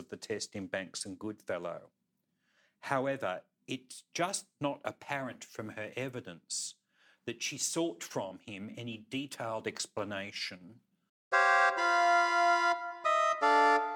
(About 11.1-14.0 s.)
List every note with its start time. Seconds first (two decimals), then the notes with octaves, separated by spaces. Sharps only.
11.33 G4 C5 C#5 F5
11.77 F4 F5 B5
13.05 D#5 E5 D#6
13.42 D4 A4 D5 F5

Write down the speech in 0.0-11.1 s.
of the test in Banks and Goodfellow. However, it's just not apparent from her evidence that she sought from him any detailed explanation